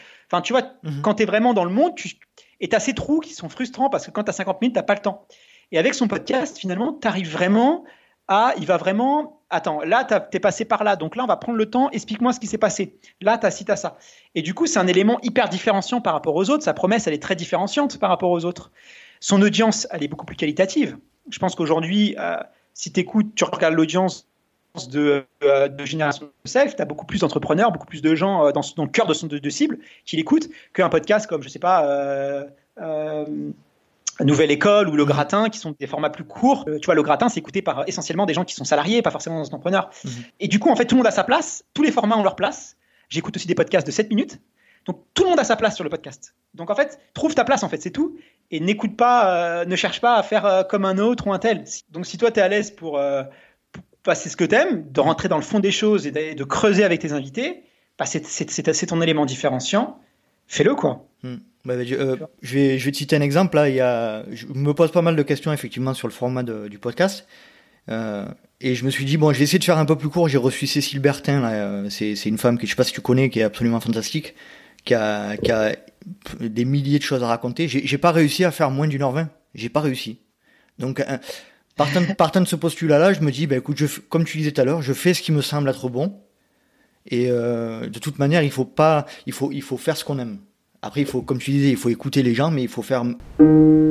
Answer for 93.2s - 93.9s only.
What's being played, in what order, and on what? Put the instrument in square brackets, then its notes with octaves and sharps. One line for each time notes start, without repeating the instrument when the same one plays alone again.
[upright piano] D#3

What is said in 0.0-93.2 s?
Enfin, tu vois, mhm. quand tu es vraiment dans le monde, tu... et tu as ces trous qui sont frustrants parce que quand tu as 50 000, tu pas le temps. Et avec son podcast, finalement, tu arrives vraiment ah, il va vraiment. Attends, là, t'es passé par là, donc là, on va prendre le temps, explique-moi ce qui s'est passé. Là, t'as ci, t'as ça. Et du coup, c'est un élément hyper différenciant par rapport aux autres. Sa promesse, elle est très différenciante par rapport aux autres. Son audience, elle est beaucoup plus qualitative. Je pense qu'aujourd'hui, euh, si tu écoutes, tu regardes l'audience de, euh, de, Génération Self, tu as beaucoup plus d'entrepreneurs, beaucoup plus de gens euh, dans, dans, le cœur de son de, cible qui l'écoutent qu'un podcast comme, je sais pas, Nouvelle École ou Le Gratin, qui sont des formats plus courts. Euh, tu vois, Le Gratin, c'est écouté par essentiellement des gens qui sont salariés, pas forcément des entrepreneurs. Mhm. Et du coup, en fait, tout le monde a sa place. Tous les formats ont leur place. J'écoute aussi des podcasts de 7 minutes. Donc, tout le monde a sa place sur le podcast. Donc, en fait, trouve ta place, en fait, c'est tout. Et n'écoute pas, euh, ne cherche pas à faire euh, comme un autre ou un tel. Donc, si toi, tu es à l'aise pour, passer ce que tu aimes, de rentrer dans le fond des choses et de, creuser avec tes invités, bah, c'est ton élément différenciant. Fais-le, quoi. Hmm. Bah, euh, je, vais, je vais te citer un exemple. Là, il y a, je me pose pas mal de questions effectivement sur le format du podcast. Euh, et je me suis dit, bon, je vais essayer de faire un peu plus court. J'ai reçu Cécile Bertin. Euh, c'est, c'est une femme que je sais pas si tu connais, qui est absolument fantastique, qui a, qui a des milliers de choses à raconter. J'ai, j'ai pas réussi à faire moins d'une heure vingt. J'ai pas réussi. Donc, partant, partant de ce postulat-là, je me dis, bah, écoute, je, comme tu disais tout à l'heure, je fais ce qui me semble être bon. Et de toute manière, il faut pas, il faut, il faut faire ce qu'on aime. Après, il faut, comme tu disais, il faut écouter les gens, mais il faut faire